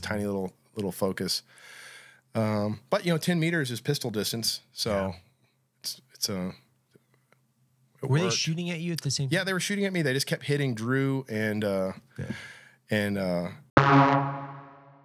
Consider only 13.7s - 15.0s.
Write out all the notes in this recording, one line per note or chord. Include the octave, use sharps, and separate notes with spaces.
C#3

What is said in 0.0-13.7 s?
tiny little little focus. Um, but you know, ten meters is pistol distance, so it's it's a. it Were they shooting at you at the same Yeah, they were shooting at me. They just kept hitting Drew and uh, and uh,